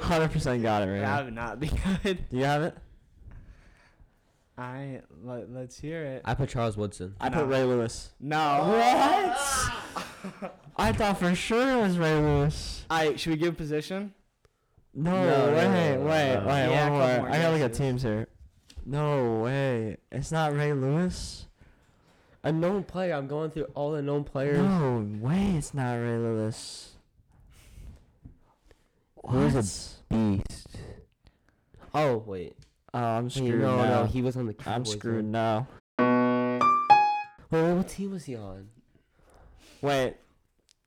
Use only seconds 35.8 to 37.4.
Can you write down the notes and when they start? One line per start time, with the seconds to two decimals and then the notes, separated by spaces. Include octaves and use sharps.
35.99 B2
36.61 D6
36.90 G#5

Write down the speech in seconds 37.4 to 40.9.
Wait, what team was he on? Wait.